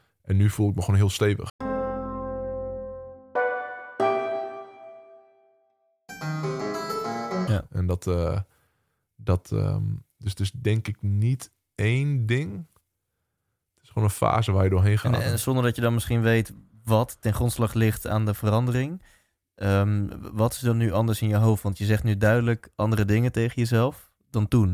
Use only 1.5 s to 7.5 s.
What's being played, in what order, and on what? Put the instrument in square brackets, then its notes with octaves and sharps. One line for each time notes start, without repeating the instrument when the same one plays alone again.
[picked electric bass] F1 G#3 [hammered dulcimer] C4
[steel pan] B4 D5 F#5
[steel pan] G4 G5 [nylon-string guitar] E5
[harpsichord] G5
D#3
C3
G#2
E4
A4
A#2
F#2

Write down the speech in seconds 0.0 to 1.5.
En nu voel ik me gewoon heel stevig.